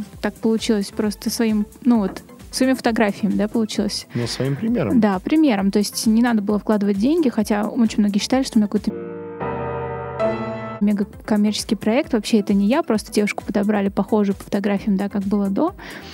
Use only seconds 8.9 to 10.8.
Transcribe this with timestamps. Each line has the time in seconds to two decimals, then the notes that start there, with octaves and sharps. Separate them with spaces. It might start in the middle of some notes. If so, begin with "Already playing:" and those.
Already playing: G2 F3 A#3
9.40 E2 C3 G3 A#3
10.20 A3 E5
10.25 A#2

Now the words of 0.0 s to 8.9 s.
так получилось просто своим, ну вот, своими фотографиями, да, получилось. Ну, своим примером. Да, примером. То есть не надо было вкладывать деньги, хотя очень многие считали, что у меня какой-то